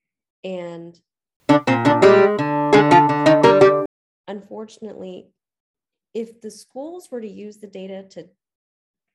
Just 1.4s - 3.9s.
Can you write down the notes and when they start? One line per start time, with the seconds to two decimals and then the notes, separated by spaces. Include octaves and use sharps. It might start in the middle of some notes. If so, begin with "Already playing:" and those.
1.49 D3 D4
1.67 A#2 C4
1.85 D3 D4
2.02 G3 G#3 G4
2.39 D3
2.73 D3 G#3 G#4
2.91 F3 F4
3.09 D3
3.26 D#3 D#4
3.43 G3 A#3 A#4
3.61 G3 G4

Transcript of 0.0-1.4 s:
And